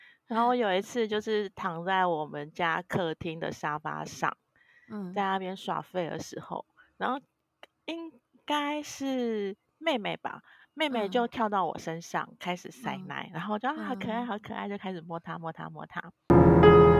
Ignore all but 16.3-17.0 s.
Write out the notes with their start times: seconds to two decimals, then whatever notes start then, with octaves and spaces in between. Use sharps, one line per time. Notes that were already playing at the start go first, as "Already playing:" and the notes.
Already playing: E1 E2 C#3 F3
16.63 G#4